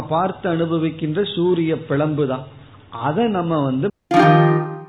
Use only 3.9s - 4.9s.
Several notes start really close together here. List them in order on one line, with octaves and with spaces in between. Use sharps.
F4 F3 D#4 G4 D#3